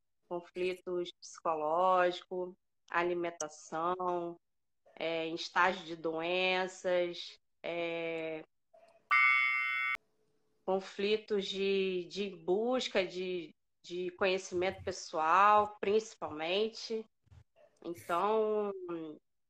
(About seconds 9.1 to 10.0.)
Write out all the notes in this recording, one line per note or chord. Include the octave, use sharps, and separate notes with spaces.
D6 E6 F#6 A#6 C7 C#7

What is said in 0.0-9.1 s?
conflitos psicológicos, alimentação, é, estágio de doenças, é,